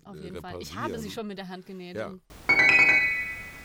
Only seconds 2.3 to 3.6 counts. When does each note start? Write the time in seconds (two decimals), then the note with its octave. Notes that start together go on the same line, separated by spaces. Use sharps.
2.49 C#7
2.59 B6
2.69 D#7
2.79 C#7
2.89 B6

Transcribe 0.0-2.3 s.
Auf äh, jeden Fall. Ich habe sie schon mit der Hand genäht. Ja,